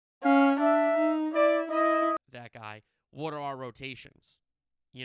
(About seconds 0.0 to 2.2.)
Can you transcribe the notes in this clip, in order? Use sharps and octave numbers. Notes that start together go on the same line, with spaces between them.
C#4 F5
D4 E5
D#4
E4 D5
E4 D#5